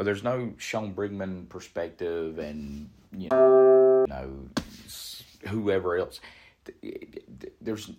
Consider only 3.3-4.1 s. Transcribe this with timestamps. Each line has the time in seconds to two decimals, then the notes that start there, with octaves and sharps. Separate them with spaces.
3.31 C3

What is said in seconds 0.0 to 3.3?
there's no Sean Brigman perspective and, you